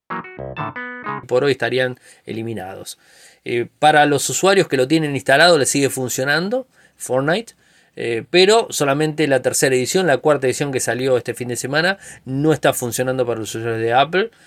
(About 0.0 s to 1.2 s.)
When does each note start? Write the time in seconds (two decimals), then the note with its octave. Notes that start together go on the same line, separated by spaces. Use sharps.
0.10 E3 F#3 A#3
0.24 F#4
0.39 C2
0.57 A2 D3 D#3 A5
0.76 B3
1.04 C#3 G#3 D#4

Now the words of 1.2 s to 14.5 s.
por hoy estarían eliminados. Eh, para los usuarios que lo tienen instalado le sigue funcionando Fortnite. Eh, pero solamente la tercera edición, la cuarta edición que salió este fin de semana, no está funcionando para los usuarios de Apple.